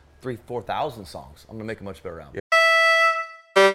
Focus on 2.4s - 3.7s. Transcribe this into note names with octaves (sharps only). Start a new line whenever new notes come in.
E5
G3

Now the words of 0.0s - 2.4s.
three, four thousand songs, I'm gonna make a much better album.